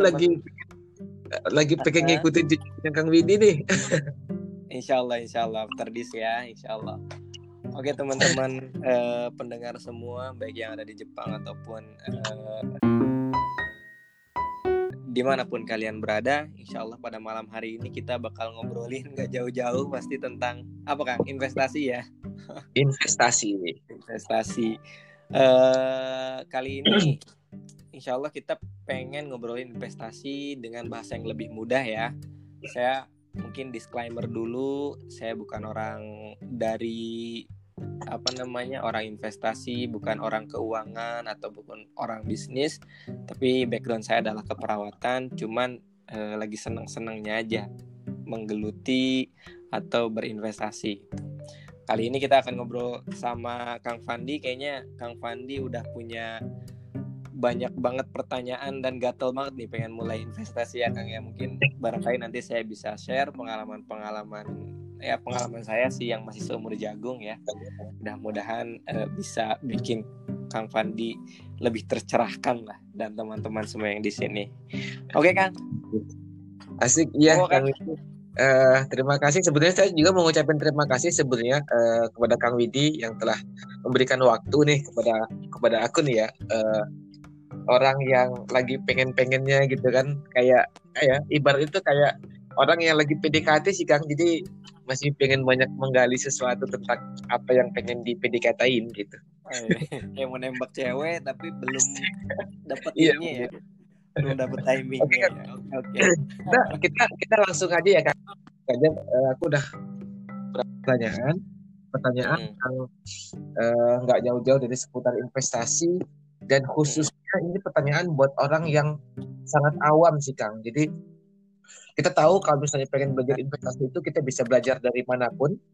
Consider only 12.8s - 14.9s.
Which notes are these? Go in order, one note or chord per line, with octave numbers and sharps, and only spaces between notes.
A#2
C3
B5
A#6
B5
F#4